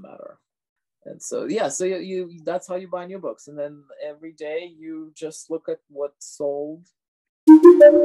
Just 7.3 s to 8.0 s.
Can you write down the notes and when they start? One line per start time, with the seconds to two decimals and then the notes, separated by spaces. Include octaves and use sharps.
7.48 D#4
7.64 F4
7.81 D5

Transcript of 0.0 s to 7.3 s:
matter. And so yeah so you, you that's how you buy new books. And then every day you just look at what sold